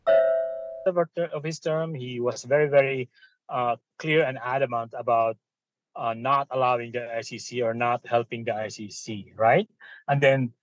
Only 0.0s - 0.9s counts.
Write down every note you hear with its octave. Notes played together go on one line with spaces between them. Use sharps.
C5 C#5 E5 E6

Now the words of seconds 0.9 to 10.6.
of, of his term, he was very, very uh, clear and adamant about uh, not allowing the ICC or not helping the ICC, right? And then